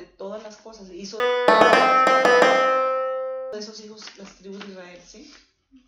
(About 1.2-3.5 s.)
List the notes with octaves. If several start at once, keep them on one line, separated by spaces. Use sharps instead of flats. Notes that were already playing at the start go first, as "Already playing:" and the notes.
Already playing: B3
A3
B3
C4
C4
B3
C4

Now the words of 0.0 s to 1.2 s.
todas las cosas, hizo